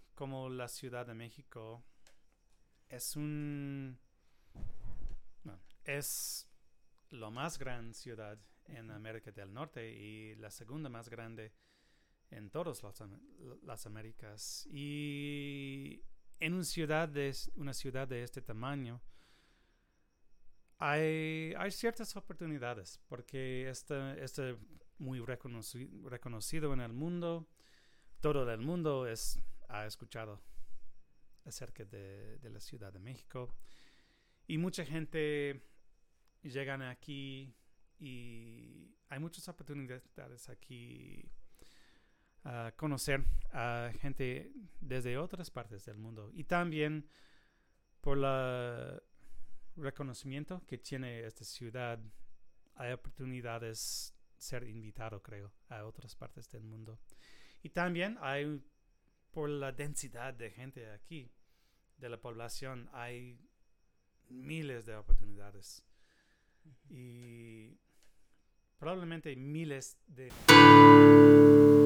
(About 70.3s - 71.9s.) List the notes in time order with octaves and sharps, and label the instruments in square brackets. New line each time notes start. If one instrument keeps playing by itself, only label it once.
[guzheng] A2 D3 B4